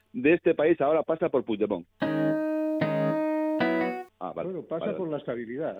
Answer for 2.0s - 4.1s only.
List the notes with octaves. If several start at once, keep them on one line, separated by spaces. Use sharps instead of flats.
D#3 G#3 C#4 D#4
D#3 G#3 C#4 D#4
F#3 B3 E4
F#4